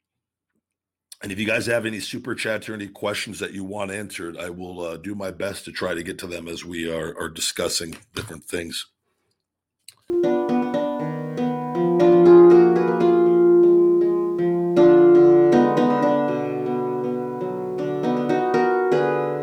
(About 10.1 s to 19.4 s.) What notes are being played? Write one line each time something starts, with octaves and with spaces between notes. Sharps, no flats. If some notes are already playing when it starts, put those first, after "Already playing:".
Already playing: F4
B3 D4
B3
B3
D4
D#3
B3
F3
D4 F4
F3
F4 G#4
A#3 F#4 A#4
G#4 B4
A#3
F4 G#4
F3
G#3
G#3
F3
D3 D4 F4
D3
G#3 B3 D#4
B3 D#4
D3
D4
B2
B3
B3
F#3
D3 D4
B3 D#4
B3
D#4 F#4
B3 F#4 A#4
D3 G#4 B4